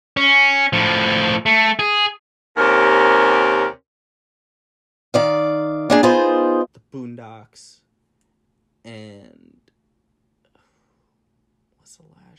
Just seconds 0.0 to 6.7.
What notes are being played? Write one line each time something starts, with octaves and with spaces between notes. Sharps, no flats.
C#4
A2 F3
A3
G#4
D#2 C3 C#4 A#4
D#3 D5 F5
A#3 D4 G#4
B3 D#4 F4 G#4 C5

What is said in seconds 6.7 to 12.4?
the Boondocks, and what's the last